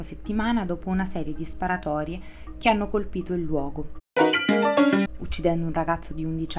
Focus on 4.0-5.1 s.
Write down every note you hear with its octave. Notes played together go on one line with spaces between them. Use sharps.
D#4 F#4 A#4 B4
F6 B6 D7 F#7
G#3 A#3
D5 A5
C#4 D4 C#5
G3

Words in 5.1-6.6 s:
uccidendo un ragazzo di 11